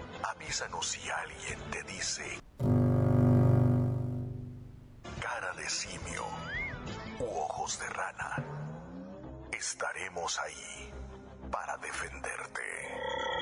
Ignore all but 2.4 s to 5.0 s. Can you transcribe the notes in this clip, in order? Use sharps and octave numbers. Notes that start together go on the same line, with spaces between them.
G1 B2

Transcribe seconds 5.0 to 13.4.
cara de simio u ojos de rana. Estaremos ahí para defenderte.